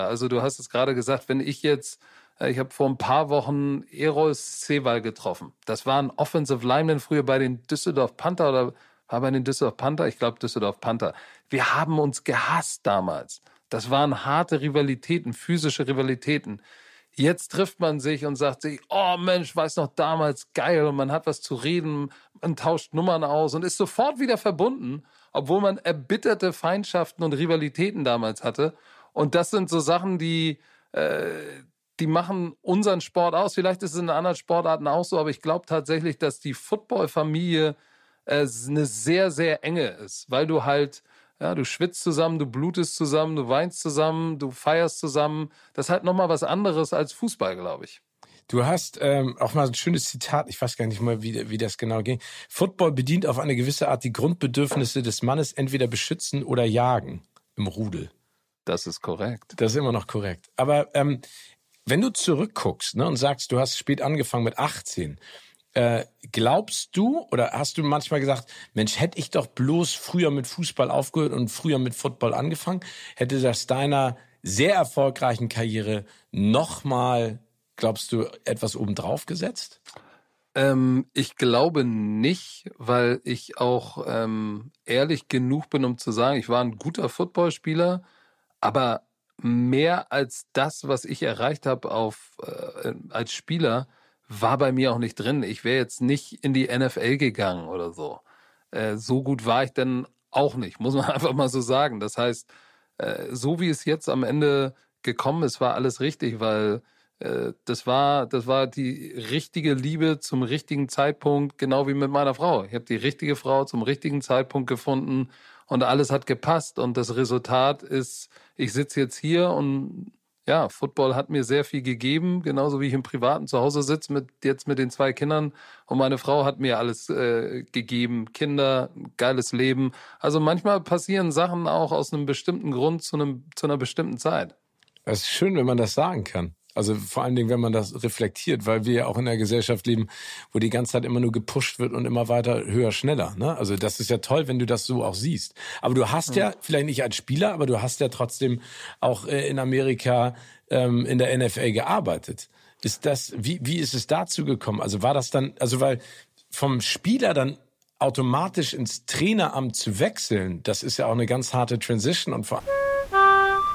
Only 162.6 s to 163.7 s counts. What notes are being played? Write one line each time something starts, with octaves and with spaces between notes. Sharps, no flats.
C#5
G4 D6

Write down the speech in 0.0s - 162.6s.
Also du hast es gerade gesagt, wenn ich jetzt, äh, ich habe vor ein paar Wochen Eros Sewal getroffen. Das war ein Offensive Lineman früher bei den Düsseldorf Panther oder war bei den Düsseldorf Panther? Ich glaube Düsseldorf Panther. Wir haben uns gehasst damals. Das waren harte Rivalitäten, physische Rivalitäten. Jetzt trifft man sich und sagt sich, oh Mensch, weiß noch damals geil und man hat was zu reden, man tauscht Nummern aus und ist sofort wieder verbunden obwohl man erbitterte Feindschaften und Rivalitäten damals hatte. Und das sind so Sachen, die, äh, die machen unseren Sport aus. Vielleicht ist es in anderen Sportarten auch so, aber ich glaube tatsächlich, dass die Footballfamilie äh, eine sehr, sehr enge ist, weil du halt, ja, du schwitzt zusammen, du blutest zusammen, du weinst zusammen, du feierst zusammen. Das ist halt nochmal was anderes als Fußball, glaube ich. Du hast ähm, auch mal ein schönes Zitat, ich weiß gar nicht mal, wie, wie das genau ging. Football bedient auf eine gewisse Art die Grundbedürfnisse des Mannes entweder beschützen oder jagen im Rudel. Das ist korrekt. Das ist immer noch korrekt. Aber ähm, wenn du zurückguckst ne, und sagst, du hast spät angefangen mit 18, äh, glaubst du oder hast du manchmal gesagt, Mensch, hätte ich doch bloß früher mit Fußball aufgehört und früher mit Football angefangen, hätte das deiner sehr erfolgreichen Karriere nochmal glaubst du, etwas obendrauf gesetzt? Ähm, ich glaube nicht, weil ich auch ähm, ehrlich genug bin, um zu sagen, ich war ein guter Footballspieler, aber mehr als das, was ich erreicht habe auf äh, als Spieler, war bei mir auch nicht drin. Ich wäre jetzt nicht in die NFL gegangen oder so. Äh, so gut war ich dann auch nicht, muss man einfach mal so sagen. Das heißt, äh, so wie es jetzt am Ende gekommen ist, war alles richtig, weil das war, das war die richtige Liebe zum richtigen Zeitpunkt, genau wie mit meiner Frau. Ich habe die richtige Frau zum richtigen Zeitpunkt gefunden und alles hat gepasst. Und das Resultat ist, ich sitze jetzt hier und ja, Football hat mir sehr viel gegeben, genauso wie ich im Privaten zu Hause sitze mit jetzt mit den zwei Kindern und meine Frau hat mir alles äh, gegeben, Kinder, geiles Leben. Also manchmal passieren Sachen auch aus einem bestimmten Grund zu einem zu einer bestimmten Zeit. Es ist schön, wenn man das sagen kann. Also vor allen Dingen, wenn man das reflektiert, weil wir ja auch in einer Gesellschaft leben, wo die ganze Zeit immer nur gepusht wird und immer weiter höher, schneller. Ne? Also das ist ja toll, wenn du das so auch siehst. Aber du hast ja, vielleicht nicht als Spieler, aber du hast ja trotzdem auch äh, in Amerika ähm, in der NFL gearbeitet. Ist das, wie, wie ist es dazu gekommen? Also war das dann, also weil vom Spieler dann automatisch ins Traineramt zu wechseln, das ist ja auch eine ganz harte Transition und vor